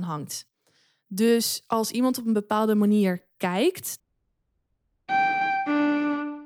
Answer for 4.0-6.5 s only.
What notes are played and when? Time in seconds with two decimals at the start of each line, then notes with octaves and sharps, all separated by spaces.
5.10 G5
5.67 D4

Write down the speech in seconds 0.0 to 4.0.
hangt. Dus als iemand op een bepaalde manier kijkt,